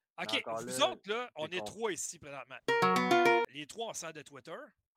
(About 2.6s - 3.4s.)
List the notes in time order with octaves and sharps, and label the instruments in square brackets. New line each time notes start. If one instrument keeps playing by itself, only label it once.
[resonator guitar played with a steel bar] A#4
F#3
B3
F4
A#4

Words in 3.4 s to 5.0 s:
Les trois, on sert de Twitter.